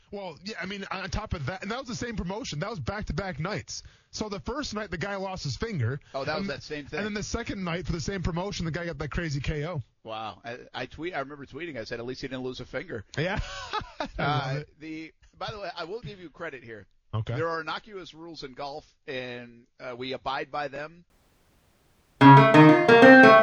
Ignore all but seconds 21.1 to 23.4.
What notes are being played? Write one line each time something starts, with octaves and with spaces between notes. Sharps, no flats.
C#3
A3
D#3
F4
A#3
C4
A3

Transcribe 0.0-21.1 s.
Well, yeah. I mean, on top of that, and that was the same promotion. That was back to back nights. So the first night, the guy lost his finger. Oh, that was and- that same thing. And then the second night for the same promotion, the guy got that crazy KO. Wow. I, I tweet. I remember tweeting. I said, at least he didn't lose a finger. Yeah. Uh, the by the way, I will give you credit here. Okay. There are innocuous rules in golf, and uh, we abide by them.